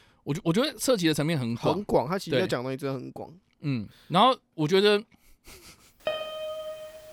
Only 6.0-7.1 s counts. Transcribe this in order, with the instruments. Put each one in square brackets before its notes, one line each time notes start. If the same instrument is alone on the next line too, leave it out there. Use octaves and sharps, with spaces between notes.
[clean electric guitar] D#5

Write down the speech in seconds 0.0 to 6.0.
我觉我觉得涉及的层面很广很，广，他其实对要讲的东西真的很广，嗯，然后我觉得，